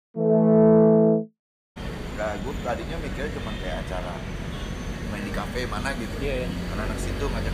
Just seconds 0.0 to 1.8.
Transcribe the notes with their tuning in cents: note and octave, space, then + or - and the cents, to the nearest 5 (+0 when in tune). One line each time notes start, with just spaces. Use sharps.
E3 +0 A3 -5